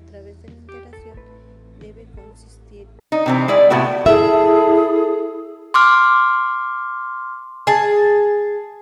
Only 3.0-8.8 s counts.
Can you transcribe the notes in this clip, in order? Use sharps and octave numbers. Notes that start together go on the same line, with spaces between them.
D#4
C3 E3 C4
G#3 E4 D5
A2 C3 B3 E4 F#4
E4 G#4 A4 E5
C6 D6 F6
G#4 A5